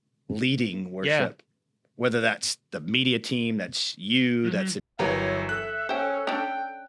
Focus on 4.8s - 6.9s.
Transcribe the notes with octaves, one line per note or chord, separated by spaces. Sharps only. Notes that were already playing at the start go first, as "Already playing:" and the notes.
G1 E3 F#3 G4 A#4 B4 C#5 E5
A4 F#6
C#4 C5 G5
C#4 D4 G5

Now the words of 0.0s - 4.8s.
leading worship. Whether that's the media team, that's you, that's Mm-hmm.